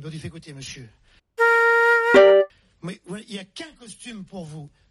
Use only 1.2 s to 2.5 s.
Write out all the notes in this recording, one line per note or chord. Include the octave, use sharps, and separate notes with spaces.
A#4
G4 D5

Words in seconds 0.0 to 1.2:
Donc il fait écoutez, monsieur.